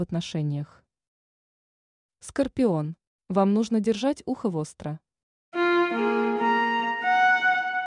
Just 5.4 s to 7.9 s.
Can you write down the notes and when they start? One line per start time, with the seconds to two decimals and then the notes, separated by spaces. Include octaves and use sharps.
5.55 F4
5.94 A#3 G#4
6.38 A#3 A#5
7.04 F#5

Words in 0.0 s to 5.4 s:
в отношениях. Скорпион. Вам нужно держать ухо востро.